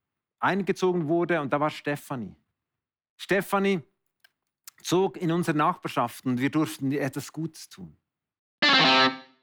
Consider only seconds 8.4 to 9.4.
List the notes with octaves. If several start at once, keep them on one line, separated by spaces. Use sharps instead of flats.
D4
C#4
C4
D#3
C3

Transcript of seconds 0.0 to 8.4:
eingezogen wurde, und da war Stefanie. Stefanie zog in unsere Nachbarschaft und wir durften etwas Gutes tun.